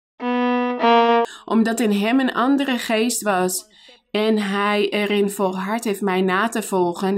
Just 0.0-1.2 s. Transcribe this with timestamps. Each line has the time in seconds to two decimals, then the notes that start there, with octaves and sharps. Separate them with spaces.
0.21 B3
0.80 A#3